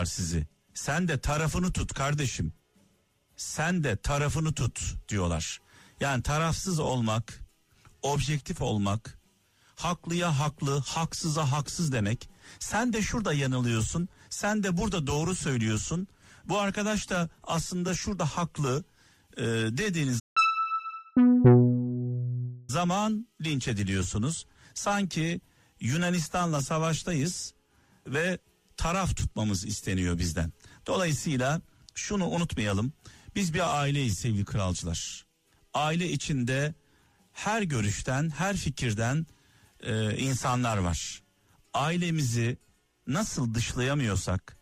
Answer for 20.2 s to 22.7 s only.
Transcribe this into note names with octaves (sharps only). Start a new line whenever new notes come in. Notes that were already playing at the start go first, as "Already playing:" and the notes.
E6
B3
B2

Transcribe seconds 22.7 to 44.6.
zaman linç ediliyorsunuz. Sanki Yunanistan'la savaştayız ve taraf tutmamız isteniyor bizden. Dolayısıyla şunu unutmayalım. Biz bir aileyiz sevgili kralcılar. Aile içinde her görüşten, her fikirden e, insanlar var. Ailemizi nasıl dışlayamıyorsak